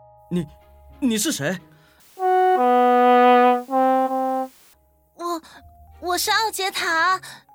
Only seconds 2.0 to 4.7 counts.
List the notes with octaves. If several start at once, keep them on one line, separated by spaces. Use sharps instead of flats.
F#4
B3
C4
C4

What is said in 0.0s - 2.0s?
你你是谁？